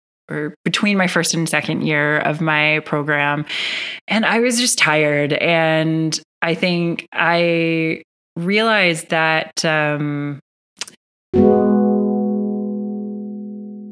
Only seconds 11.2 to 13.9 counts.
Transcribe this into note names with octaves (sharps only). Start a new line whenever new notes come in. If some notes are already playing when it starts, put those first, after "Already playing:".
G#3 B3 F#4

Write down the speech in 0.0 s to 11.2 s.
or between my first and second year of my program. And I was just tired. And I think I realized that um,